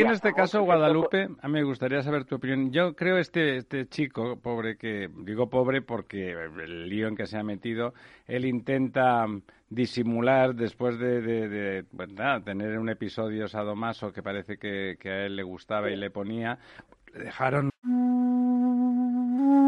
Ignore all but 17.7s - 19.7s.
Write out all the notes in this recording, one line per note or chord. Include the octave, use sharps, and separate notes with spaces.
B3
C#4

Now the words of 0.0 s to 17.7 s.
en este caso, Guadalupe, a mí me gustaría saber tu opinión. Yo creo este este chico, pobre que digo pobre porque el lío en que se ha metido, él intenta disimular después de, de, tener un episodio sadomaso que parece que, que a él le gustaba y le ponía, dejaron